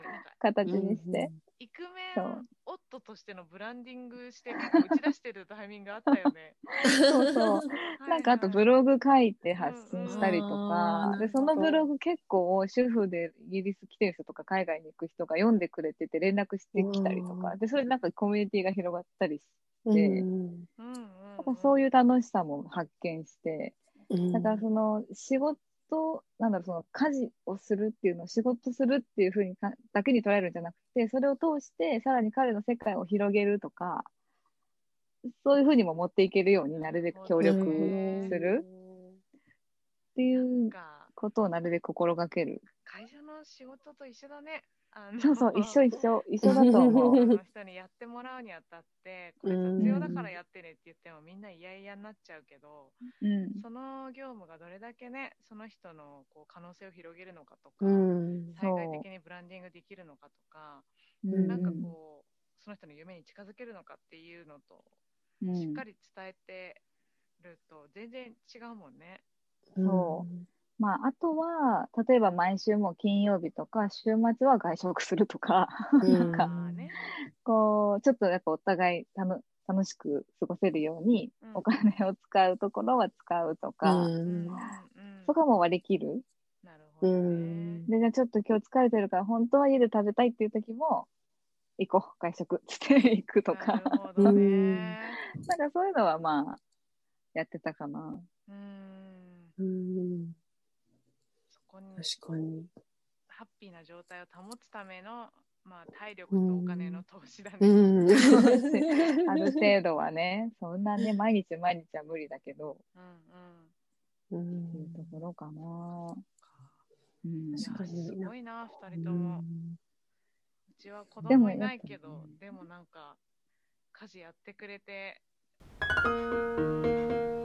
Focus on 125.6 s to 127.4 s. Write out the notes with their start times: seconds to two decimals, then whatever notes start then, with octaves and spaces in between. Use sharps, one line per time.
125.82 G#6
125.90 F#6
125.97 F6
126.04 A#3 D#6
126.32 A#3
126.58 D#3
126.84 A#3
127.10 A#3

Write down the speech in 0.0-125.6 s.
なんか形にして。イクメン夫としてのブランディングして結構打ち出してるタイミングあったよね。そうそう。なんかあとブログ書いて発信したりとか、で、そのブログ結構主婦でイギリス来てる人とか海外に行く人が読んでくれてて連絡してきたりとか、で、それでなんかコミュニティが広がったりして、うんなんかそういう楽しさも発見して、だからその仕事と、なんだろう、その家事をするっていうのを仕事するっていうふうにかだけに捉えるんじゃなくて、それを通してさらに彼の世界を広げるとか、そういうふうにも持っていけるようになるべく協力するっていうことをなるべく心がける。会社の仕事と一緒だね。そうそう、一緒一緒、一緒だと思う。の人にやってもらうにあたって、 これ必要だからやってねって言ってもみんな嫌々になっちゃうけど、うん、その業務がどれだけね、その人のこう可能性を広げるのかとか、うん、対外的にブランディングできるのかとか、うん、なんかこう、その人の夢に近づけるのかっていうのと、しっかり伝えてると全然違うもんね。そう。まあ、あとは、例えば毎週も金曜日とか、週末は外食するとか、なんか、こう、ちょっとやっぱお互い楽楽しく過ごせるように、お金を使うところは使うとか、そこも割り切る。なるほど、ね、で、じゃあちょっと今日疲れてるから、本当は家で食べたいっていう時も、行こう、外食つって行くとか。なるほどね。なんかそういうのはまあ、やってたかな。うん。うんこに確かに。ハッピーな状態を保つための、まあ、体力とお金の投資だね。うん、ある程度はね、そんなね、毎日毎日は無理だけど、うんうん、っていうところかな。うん、確かに。すごいな、二人とも。うちは子供いないけど、でもなんか、家事やってくれて、